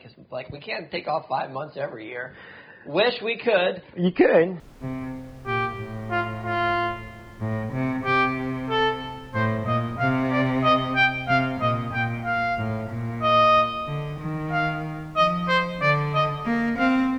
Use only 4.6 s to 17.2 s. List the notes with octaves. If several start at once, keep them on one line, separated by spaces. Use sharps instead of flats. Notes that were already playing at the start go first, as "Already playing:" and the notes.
C3
A#2 G4
A2
F4
F4
A2
C3
C3 G4
A4
A2 C5
A#2 D#5
C3 F5
D5
D#5
G5
C3 F5
A#2 D#5
A#2 G5
F5
A2
A#2
D#5
D3
D#3
F5
F3 D#5
C5
D3 D5
D#5
A#3
C4 F5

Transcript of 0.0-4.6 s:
It's like we can't take off five months every year. Wish we could, You could.